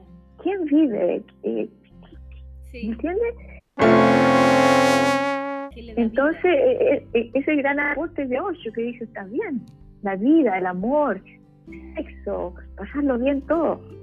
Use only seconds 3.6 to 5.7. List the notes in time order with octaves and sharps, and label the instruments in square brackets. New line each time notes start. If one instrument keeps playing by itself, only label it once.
[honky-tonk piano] F1 A3 F4 [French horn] C4 [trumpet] C#4